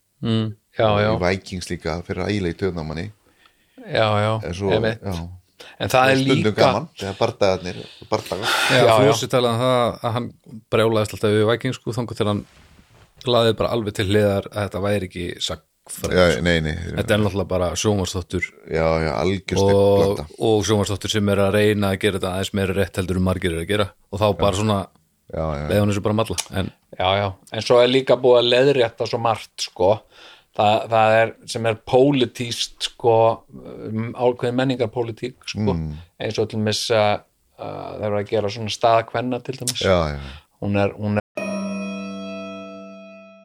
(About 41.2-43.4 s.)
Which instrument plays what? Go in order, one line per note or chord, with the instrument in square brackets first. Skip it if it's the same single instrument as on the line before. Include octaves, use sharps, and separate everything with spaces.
[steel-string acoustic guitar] G2 [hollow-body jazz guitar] D#5 [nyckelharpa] E5 [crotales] D#7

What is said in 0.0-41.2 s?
Mm. já, já, Vikings líka fyrir ægilega í töðnamanni já, já, en svo, einmitt. já, en það er líka gaman þegar bardagarnir bardagar. Já, Já, já. Flósi talaði um það að hann brjálaðist alltaf við Viking sko þangur til hann laði bara alveg til hliðar að þetta væri ekki sagfræð já, nei, nei, Þetta er náttúrulega bara sjónvarsdóttur og, blanda og sjónvarsdóttur sem er að reyna að gera þetta aðeins meira rétt heldur um margir er að gera. Og þá bara svona já, leiði hann þessu bara malla. En já, já, en svo er líka búið að leðrétta svo margt sko. Það, það er sem er pólitíst sko um, ákveðin menningarpólitík sko. Eins og til mis að uh, það er að gera svona staðakvenna til dæmis. Já, já, hún, er, hún